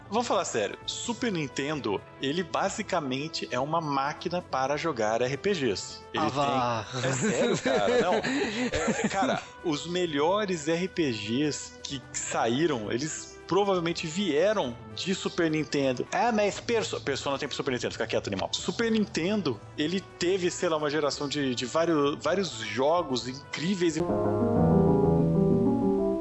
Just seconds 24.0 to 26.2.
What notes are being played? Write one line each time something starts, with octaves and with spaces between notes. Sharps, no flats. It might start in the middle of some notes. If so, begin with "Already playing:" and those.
Already playing: F3
G#2
G#2
A#3
E2
G3
C#3
E2
E2
G3
A#2
C#4
G3
E4